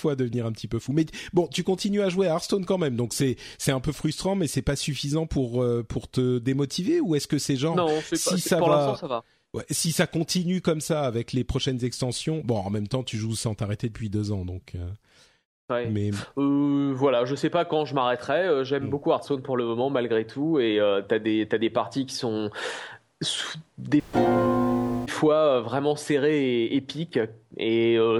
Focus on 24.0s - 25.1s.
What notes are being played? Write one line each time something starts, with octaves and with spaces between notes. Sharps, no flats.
A#2 B3 F4 A#4 C5 F#5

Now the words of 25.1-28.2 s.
fois euh, vraiment serrées et épiques. Et euh,